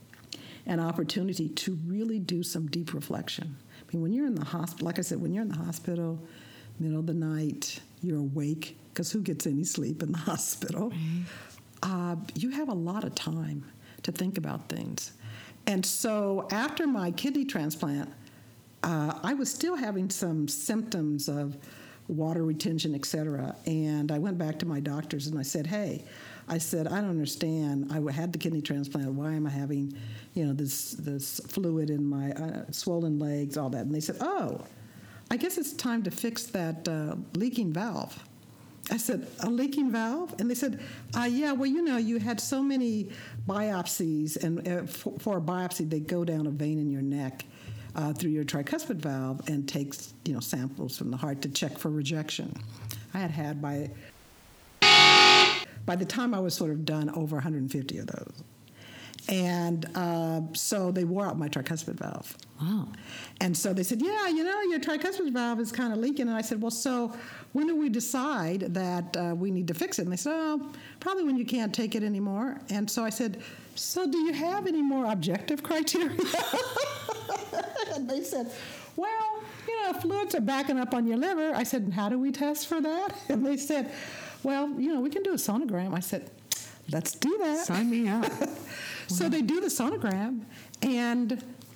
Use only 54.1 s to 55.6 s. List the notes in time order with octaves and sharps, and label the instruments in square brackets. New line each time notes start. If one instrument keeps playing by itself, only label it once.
[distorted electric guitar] F#4 G#4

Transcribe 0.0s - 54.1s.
an opportunity to really do some deep reflection. I mean, when you're in the hospital, like I said, when you're in the hospital, middle of the night, you're awake, because who gets any sleep in the hospital? uh, you have a lot of time to think about things. And so after my kidney transplant, uh, I was still having some symptoms of water retention, et cetera. And I went back to my doctors and I said, hey, I said, I don't understand. I had the kidney transplant. Why am I having, you know, this this fluid in my uh, swollen legs, all that? And they said, oh, I guess it's time to fix that uh, leaking valve. I said, a leaking valve? And they said, uh, yeah, well, you know, you had so many biopsies, and uh, for, for, a biopsy, they go down a vein in your neck uh, through your tricuspid valve and takes, you know, samples from the heart to check for rejection. I had had by